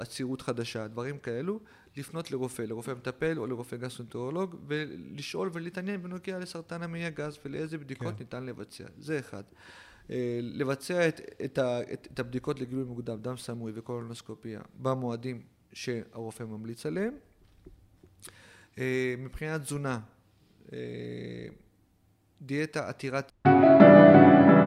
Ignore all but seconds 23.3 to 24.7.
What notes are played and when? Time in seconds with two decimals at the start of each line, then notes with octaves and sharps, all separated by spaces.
23.45 C#3 F#4
23.63 E4
23.80 E3 G3 D4
23.96 E4
24.14 C#3 F#4
24.47 E3 G3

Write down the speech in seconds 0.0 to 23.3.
עצירות חדשה, דברים כאלו, לפנות לרופא, לרופא מטפל או לרופא גסטרואנטרולוג ולשאול ולהתעניין בנוגע לסרטן המעי הגז ולאיזה בדיקות כן. ניתן לבצע, זה אחד. אה, לבצע את, את, ה, את, את הבדיקות לגילוי מוקדם, דם סמוי וקולונוסקופיה במועדים שהרופא ממליץ עליהם. אה, מבחינת תזונה, אה, דיאטה עתירת